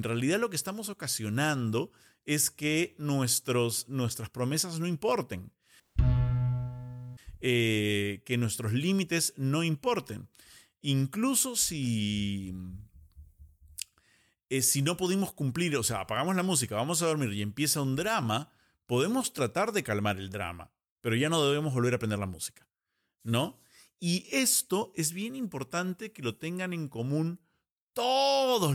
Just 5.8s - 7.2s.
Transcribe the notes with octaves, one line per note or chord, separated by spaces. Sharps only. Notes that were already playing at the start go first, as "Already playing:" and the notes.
B2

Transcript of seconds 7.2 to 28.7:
eh, que nuestros límites no importen. Incluso si, eh, si no pudimos cumplir, o sea, apagamos la música, vamos a dormir y empieza un drama, podemos tratar de calmar el drama, pero ya no debemos volver a aprender la música, ¿no? Y esto es bien importante que lo tengan en común todos